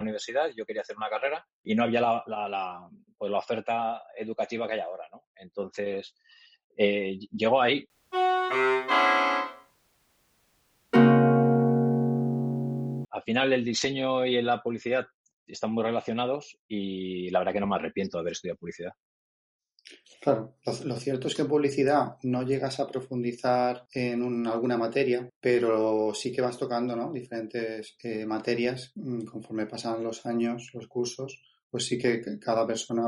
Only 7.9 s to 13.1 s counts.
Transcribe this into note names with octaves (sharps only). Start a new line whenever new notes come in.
F#4
C3
B3 C#4 D4 E4 G#4 C5
C#3 A#3 C4 D#4 F#4 A#4